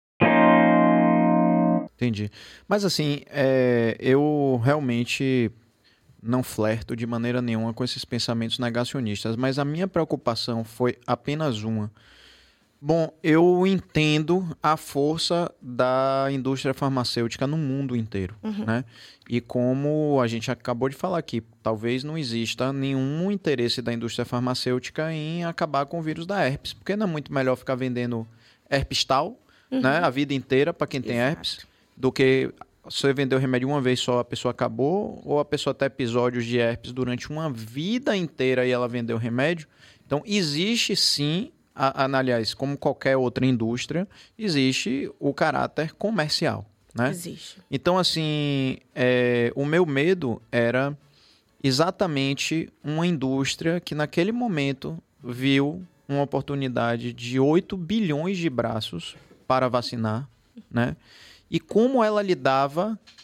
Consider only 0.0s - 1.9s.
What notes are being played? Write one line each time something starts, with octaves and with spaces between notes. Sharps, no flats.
F3 A#3 C#4 D#4 C5